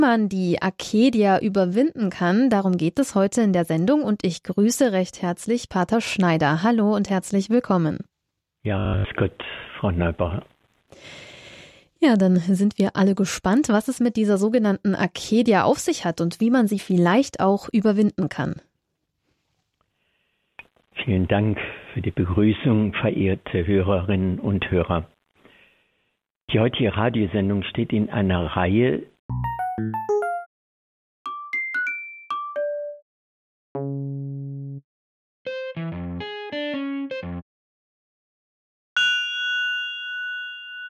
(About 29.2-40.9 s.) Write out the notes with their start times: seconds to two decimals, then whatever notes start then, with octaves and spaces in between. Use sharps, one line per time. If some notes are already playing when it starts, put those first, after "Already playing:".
29.30 B1
29.44 A#5
29.59 F#5
29.78 A2
29.94 A5
30.09 G#4
30.22 F5
31.26 D6
31.53 C7
31.74 F#6
31.87 D7
32.31 D6
32.56 D5
33.75 C#3
35.47 C5
35.77 E3
35.92 F2
36.20 G#4
36.52 D4
36.74 C#4
37.11 C5
37.23 F2
38.97 F#6 F7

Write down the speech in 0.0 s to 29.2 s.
man die Akedia überwinden kann, darum geht es heute in der Sendung und ich grüße recht herzlich Pater Schneider. Hallo und herzlich willkommen. Ja, ist gut, Frau Neubauer. Ja, dann sind wir alle gespannt, was es mit dieser sogenannten Akedia auf sich hat und wie man sie vielleicht auch überwinden kann. Vielen Dank für die Begrüßung, verehrte Hörerinnen und Hörer. Die heutige Radiosendung steht in einer Reihe,